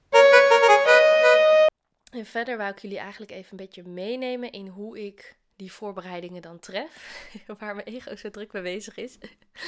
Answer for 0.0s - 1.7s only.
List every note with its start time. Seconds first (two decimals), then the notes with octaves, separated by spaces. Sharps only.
0.14 A#4 C#5
0.33 B4
0.51 A#4
0.63 A#4
0.69 G#4
0.87 B4 D#5
1.23 B4